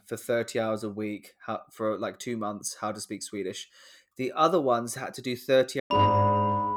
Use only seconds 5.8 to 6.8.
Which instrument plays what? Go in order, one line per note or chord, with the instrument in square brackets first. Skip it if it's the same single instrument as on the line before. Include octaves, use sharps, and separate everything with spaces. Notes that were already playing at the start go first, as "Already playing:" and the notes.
[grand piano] G#2 G#3 D4 [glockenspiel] B5